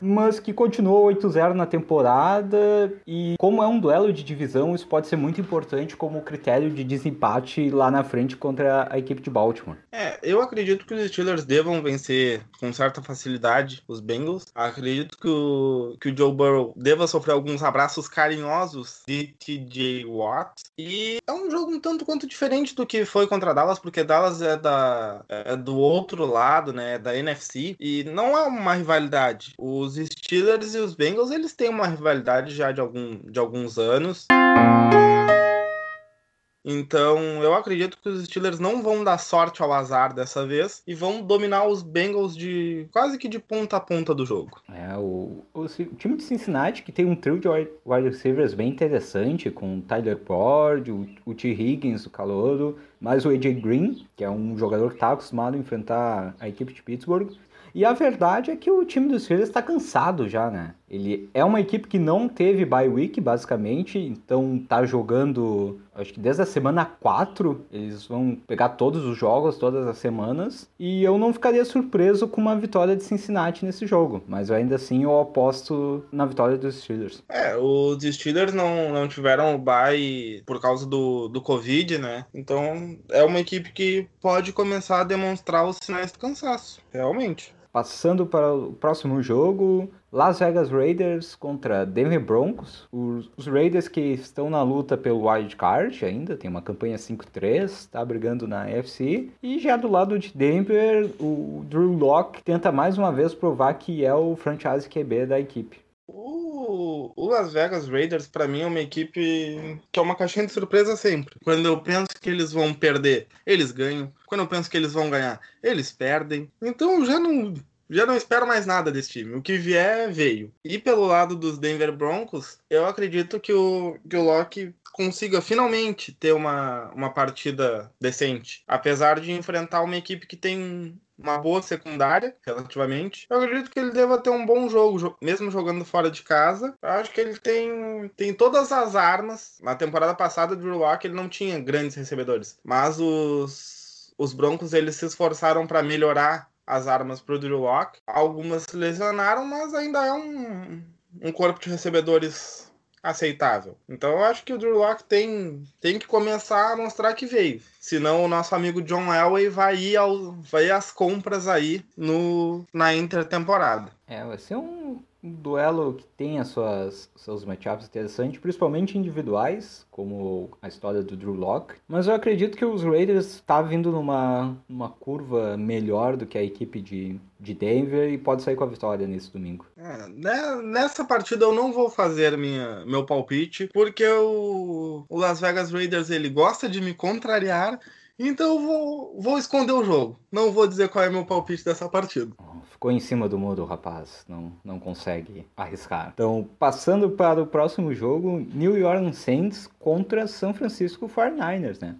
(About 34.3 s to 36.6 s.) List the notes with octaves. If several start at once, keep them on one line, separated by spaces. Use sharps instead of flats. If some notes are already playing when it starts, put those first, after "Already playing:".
Already playing: C4 F4
A#2
G#4
D#5